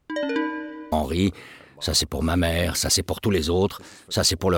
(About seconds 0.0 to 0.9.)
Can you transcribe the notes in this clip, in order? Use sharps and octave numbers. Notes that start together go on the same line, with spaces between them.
D#4
D5
C#4
A#4
D#4